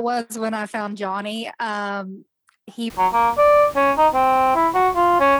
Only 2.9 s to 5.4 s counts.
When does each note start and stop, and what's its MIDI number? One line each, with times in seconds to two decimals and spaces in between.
2.98 3.07 54
3.13 3.29 58
3.38 3.66 74
3.76 3.92 61
3.98 4.08 63
4.14 4.53 60
4.55 4.68 64
4.75 4.89 66
4.96 5.20 65
5.20 5.36 61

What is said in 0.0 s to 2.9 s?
it was when I found Johnny. Um, he